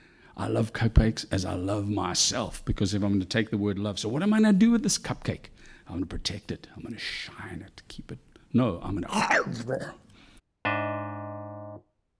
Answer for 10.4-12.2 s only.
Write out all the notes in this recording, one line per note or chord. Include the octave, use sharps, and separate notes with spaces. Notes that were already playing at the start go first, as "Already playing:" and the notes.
G#2 D4 D#5 E5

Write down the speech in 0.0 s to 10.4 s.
I love cupcakes as I love myself because if I'm going to take the word love, so what am I going to do with this cupcake? I'm going to protect it. I'm going to shine it, keep it. No, I'm going to.